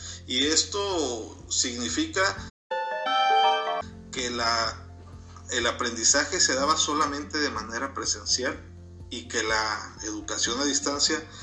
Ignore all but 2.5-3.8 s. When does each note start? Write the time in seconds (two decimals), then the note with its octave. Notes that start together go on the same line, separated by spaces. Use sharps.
2.71 C5 A5
2.91 D#5
3.06 C#4 G5 E6
3.30 A4
3.43 D#5 A#5 D6
3.66 D#5 F5 C#6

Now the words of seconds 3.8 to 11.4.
que la, el aprendizaje se daba solamente de manera presencial y que la educación a distancia